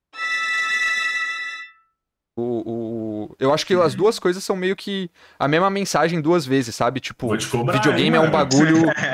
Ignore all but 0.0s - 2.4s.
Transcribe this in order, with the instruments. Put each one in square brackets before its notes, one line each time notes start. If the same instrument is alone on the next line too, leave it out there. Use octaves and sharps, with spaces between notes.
[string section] E6 A6 B6